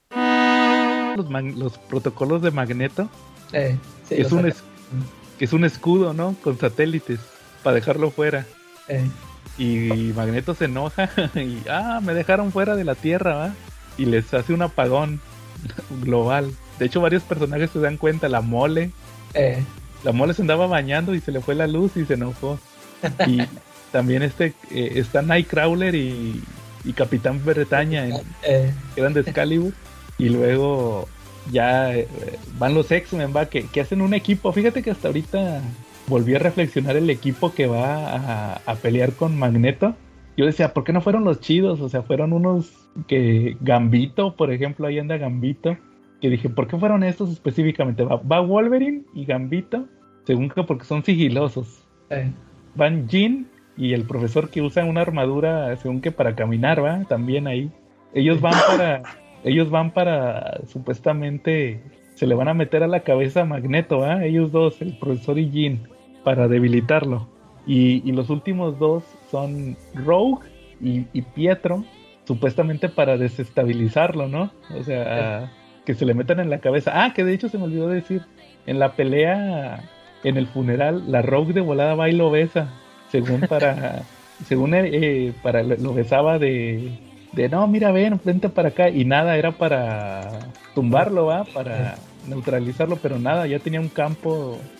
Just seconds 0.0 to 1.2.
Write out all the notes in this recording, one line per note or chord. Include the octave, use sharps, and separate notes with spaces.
B3 D#4